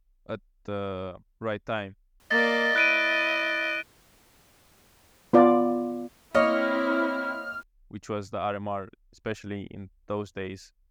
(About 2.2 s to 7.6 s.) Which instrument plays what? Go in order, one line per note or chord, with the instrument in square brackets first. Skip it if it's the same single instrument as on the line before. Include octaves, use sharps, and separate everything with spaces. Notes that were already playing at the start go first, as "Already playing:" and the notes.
[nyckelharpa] A#3 D5 [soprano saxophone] D#5 [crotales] A6
[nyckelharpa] E4 [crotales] F#6 D7 D#7
[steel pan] B3 F4 D5
[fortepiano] A#3 D#5 [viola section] C4 E4 [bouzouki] C#5 [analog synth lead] F6